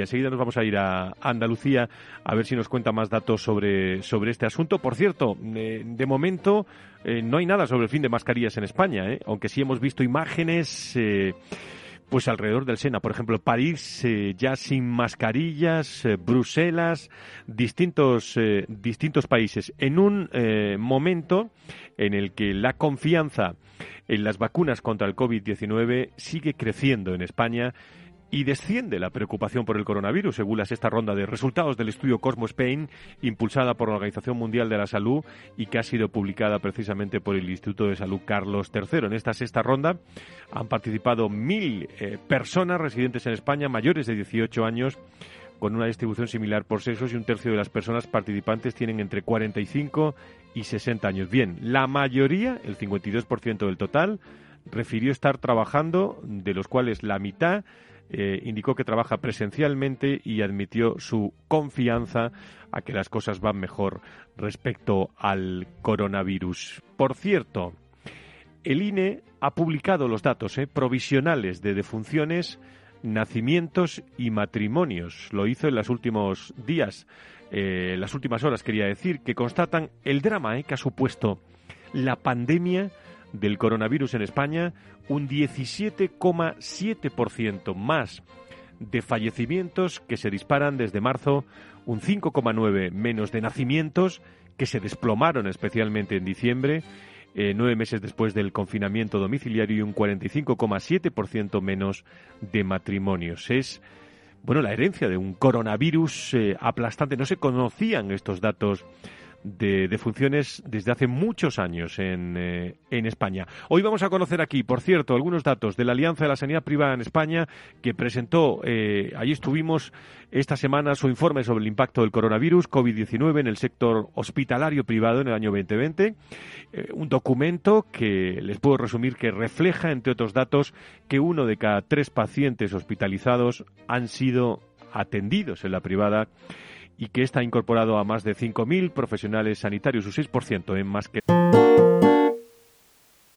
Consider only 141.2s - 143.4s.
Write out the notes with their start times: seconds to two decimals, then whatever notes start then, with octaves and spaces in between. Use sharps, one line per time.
141.29 F3
141.53 A#3 D4 F#4
141.77 F3
142.02 A#3 D4 F#4